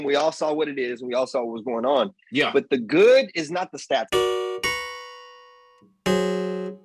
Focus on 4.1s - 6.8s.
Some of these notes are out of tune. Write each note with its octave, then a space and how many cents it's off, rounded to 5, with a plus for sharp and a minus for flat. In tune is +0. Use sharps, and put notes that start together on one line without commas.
F#4 +0 A#4 +30 D5 -5
B4 +0 A#5 +0 C#6 -5
F#3 +0 G#4 -10 C5 +0